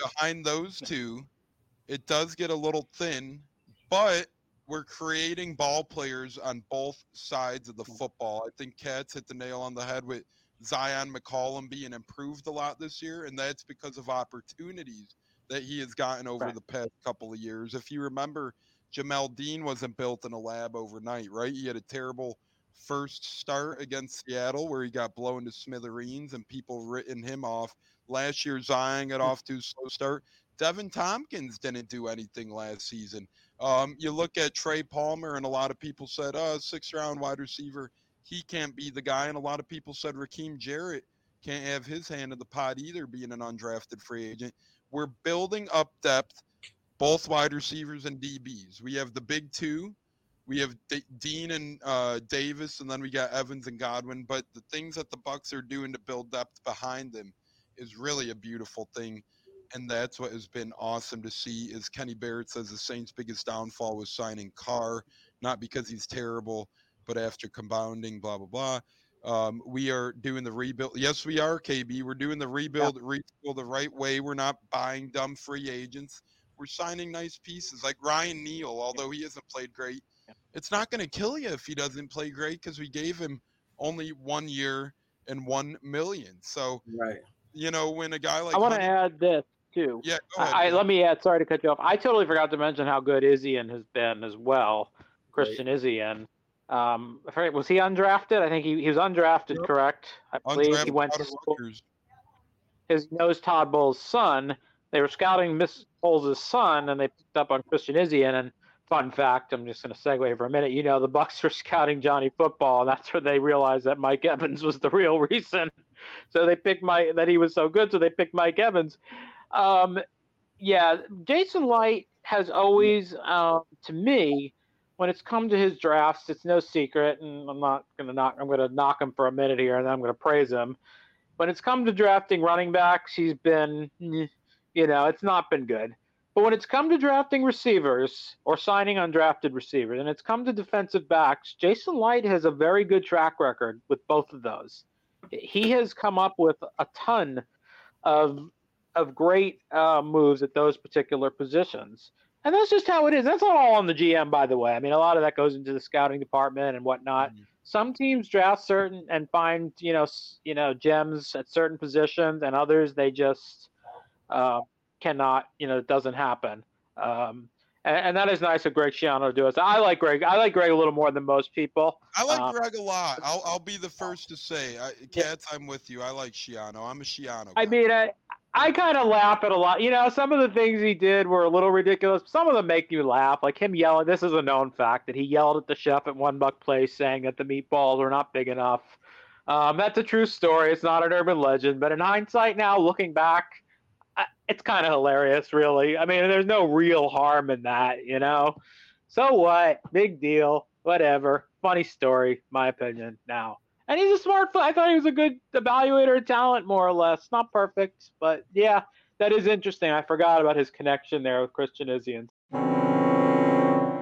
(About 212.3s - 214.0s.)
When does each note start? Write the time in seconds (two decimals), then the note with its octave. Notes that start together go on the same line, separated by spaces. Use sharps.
212.53 B2 D3 F3 C4 C#4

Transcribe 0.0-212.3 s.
Behind those two, it does get a little thin, but we're creating ball players on both sides of the football. I think Katz hit the nail on the head with Zyon McCollum being improved a lot this year, and that's because of opportunities that he has gotten over Right. the past couple of years. If you remember, Jamel Dean wasn't built in a lab overnight, right? He had a terrible first start against Seattle where he got blown to smithereens and people written him off. Last year, Zyon got off to a slow start. Deven Thompkins didn't do anything last season. Um, you look at Trey Palmer, and a lot of people said, "Oh, six round wide receiver, he can't be the guy." And a lot of people said Rakim Jarrett can't have his hand in the pot either, being an undrafted free agent. We're building up depth, both wide receivers and DBs. We have the big two. We have D- Dean and uh, Davis, and then we got Evans and Godwin. But the things that the Bucs are doing to build depth behind them is really a beautiful thing and that's what has been awesome to see is Kenny Barrett says the Saints' biggest downfall was signing Carr, not because he's terrible, but after compounding, blah blah blah. Um, we are doing the rebuild. Yes, we are, KB. We're doing the rebuild, retool the right way. We're not buying dumb free agents. We're signing nice pieces like Ryan Neal, although he hasn't played great. It's not going to kill you if he doesn't play great because we gave him only one year and one million. So Right. you know when a guy like I want to add this too. yeah, go ahead. I, I, let me add. Sorry to cut you off. I totally forgot to mention how good Izien has been as well. Christian Izien. Um, I forget, was he undrafted? I think he, he was undrafted, Yep. correct? I believe he went to school. Rutgers. His knows Todd Bowles' son. They were scouting Miss Bowles' son, and they picked up on Christian Izien. And fun fact, I'm just going to segue for a minute. You know, the Bucs were scouting Johnny Football, and that's where they realized that Mike Evans was the real reason. So they picked Mike that he was so good, so they picked Mike Evans. Um, yeah, Jason Licht has always, um, to me, when it's come to his drafts, it's no secret, and I'm not going to knock. I'm going to knock him for a minute here, and then I'm going to praise him. When it's come to drafting running backs, he's been, you know, it's not been good. But when it's come to drafting receivers or signing undrafted receivers, and it's come to defensive backs, Jason Licht has a very good track record with both of those. He has come up with a ton of of great uh, moves at those particular positions. And that's just how it is. That's not all on the GM, by the way. I mean, a lot of that goes into the scouting department and whatnot. Some teams draft certain and find, you know, you know, gems at certain positions, and others they just uh, cannot. You know, it doesn't happen. Um, and, and that is nice of Greg Schiano to do it. I like Greg. I like Greg a little more than most people. I like Uh, Greg a lot. I'll, I'll be the first to say, I, Cats, I'm with you. I like Schiano. I'm a Schiano. I guy. mean, I, I kind of laugh at a lot. You know, some of the things he did were a little ridiculous. Some of them make you laugh, like him yelling. This is a known fact that he yelled at the chef at One Buc Place, saying that the meatballs were not big enough. Um, that's a true story. It's not an urban legend. But in hindsight, now looking back, it's kind of hilarious, really. I mean, there's no real harm in that, you know. So what? Big deal. Whatever. Funny story, my opinion. Now. And he's a smart. I thought he was a good evaluator of talent, more or less. Not perfect, but yeah, that is interesting. I forgot about his connection there with Christian Izien.